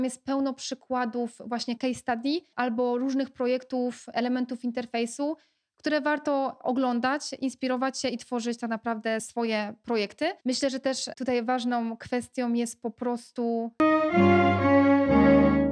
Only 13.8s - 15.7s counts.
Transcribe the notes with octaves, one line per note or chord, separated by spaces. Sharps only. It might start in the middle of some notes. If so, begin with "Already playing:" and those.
Already playing: D#4 D#5
G2 G3 C#4 F4 F5
C#4 C#5
D#2 D#3 G#3 C#4 C#5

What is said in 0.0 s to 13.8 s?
jest pełno przykładów właśnie case study albo różnych projektów, elementów interfejsu, które warto oglądać, inspirować się i tworzyć tak naprawdę swoje projekty. Myślę, że też tutaj ważną kwestią jest po prostu